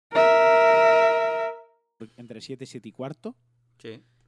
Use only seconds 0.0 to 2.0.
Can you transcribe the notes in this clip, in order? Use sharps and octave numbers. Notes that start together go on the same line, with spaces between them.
A#4 E5